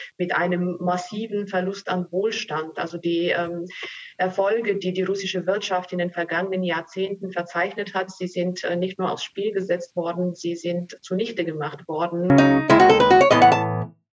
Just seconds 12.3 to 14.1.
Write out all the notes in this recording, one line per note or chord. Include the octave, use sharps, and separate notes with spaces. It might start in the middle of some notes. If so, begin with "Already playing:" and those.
Already playing: C#2 C#3 F#3 C#4
D#4
D#2 D#3 G#3 E4
F#4
A4
B4
F#4
C#5
A2 E3 B3 D#5
F#5
A5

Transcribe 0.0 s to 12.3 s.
mit einem massiven Verlust an Wohlstand. Also die ähm, Erfolge, die die russische Wirtschaft in den vergangenen Jahrzehnten verzeichnet hat, sie sind äh, nicht nur aufs Spiel gesetzt worden, sie sind zunichte gemacht worden.